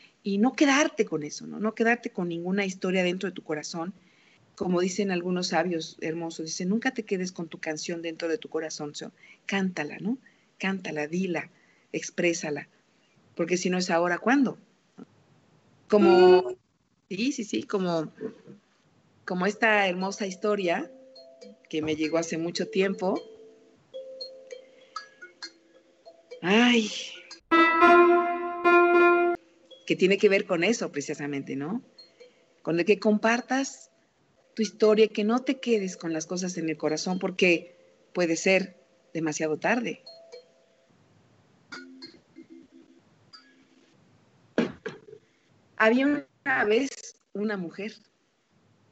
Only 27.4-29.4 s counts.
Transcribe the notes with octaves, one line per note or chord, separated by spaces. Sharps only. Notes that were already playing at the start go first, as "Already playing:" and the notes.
E4
F4
F4
F4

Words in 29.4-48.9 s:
que tiene que ver con eso precisamente, ¿no? Con el que compartas tu historia, que no te quedes con las cosas en el corazón porque puede ser demasiado tarde. Había una vez una mujer